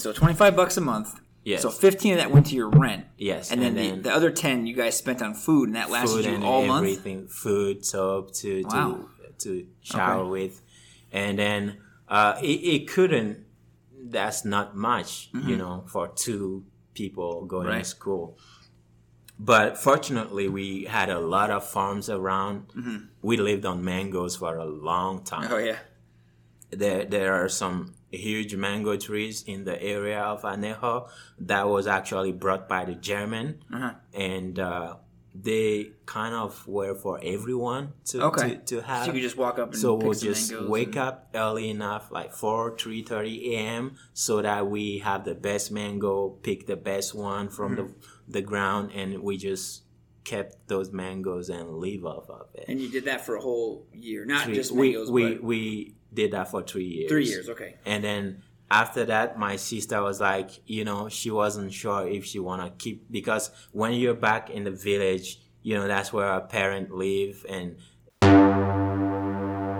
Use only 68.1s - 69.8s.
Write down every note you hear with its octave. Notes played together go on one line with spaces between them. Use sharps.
G2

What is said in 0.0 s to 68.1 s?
So twenty five bucks a month. Yes. So fifteen of that went to your rent. Yes, And then, and the, then- the other ten you guys spent on food, and that lasted food you and all month. everything, food, soap to Wow. to to shower with, and then uh, it, it couldn't. That's not much, you know, for two people going Mm-hmm. Right. to school. But fortunately, we had a lot of farms around. We lived on mangoes for a long time Mm-hmm. Oh yeah. there there are some huge mango trees in the area of Aného that was actually brought by the German, Uh-huh. and uh, they kind of were for everyone to Okay. to, to have. So you just walk up and so we'll just wake and- up early enough, like four three thirty a.m., so that we have the best mango, pick the best one from Mm-hmm. the the ground, and we just kept those mangoes and leave off of it. And you did that for a whole year, not Three- just we mangoes, we but we did that for three years. three years. Okay. And then after that, my sister was like, you know, she wasn't sure if she wanna keep because when you're back in the village, you know, that's where our parent live and